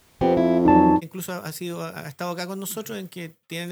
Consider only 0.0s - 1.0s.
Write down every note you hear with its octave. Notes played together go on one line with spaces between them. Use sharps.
F2 B3 C4 G4
E4
E2 F#3 D#4 A5